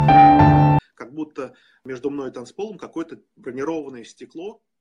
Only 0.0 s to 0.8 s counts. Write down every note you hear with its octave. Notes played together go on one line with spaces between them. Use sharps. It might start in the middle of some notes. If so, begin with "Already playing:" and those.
Already playing: D2 A5
D3 G5
D2 A5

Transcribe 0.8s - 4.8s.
Как будто между мной и танцполом какое-то бронированное стекло,